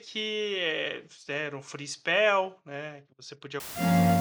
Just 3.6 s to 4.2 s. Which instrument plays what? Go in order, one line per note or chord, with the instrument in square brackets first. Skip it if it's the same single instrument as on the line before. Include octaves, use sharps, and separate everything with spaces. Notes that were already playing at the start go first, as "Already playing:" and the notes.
[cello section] G2 F3 A#3 C#4 F5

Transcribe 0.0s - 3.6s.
que era um free spell, né? Que você podia